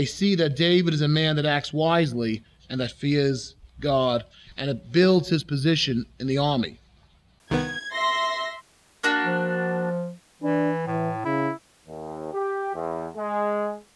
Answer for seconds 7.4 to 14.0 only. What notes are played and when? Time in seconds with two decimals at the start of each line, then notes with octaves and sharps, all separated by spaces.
7.50 C2 D#3 B3 G#6
7.93 E5 C6 A#6
9.03 A#3 D4 F#4
9.25 F3
10.42 E3 D4
10.87 A2 E3
11.25 C#3 E4
11.86 D#2
12.33 G4
12.74 E2
13.16 G#3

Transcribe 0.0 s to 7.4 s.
they see that David is a man that acts wisely and that fears God, and it builds his position in the army.